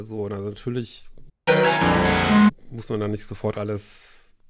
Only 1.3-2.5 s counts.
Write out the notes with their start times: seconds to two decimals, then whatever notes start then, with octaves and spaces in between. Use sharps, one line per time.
1.47 D#3 F#3 A#4 B4 G5
1.65 E4 G#5 A#5 G#6
1.81 A#1 F2 D3 G3
2.05 A#3 G#4 F#5
2.27 G#3